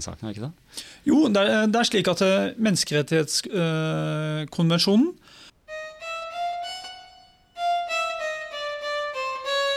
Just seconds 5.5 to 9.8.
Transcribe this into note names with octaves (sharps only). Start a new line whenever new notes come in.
D#5
E5
F5
F#5
F5
E5
D#5
D5
D5
C5
C#5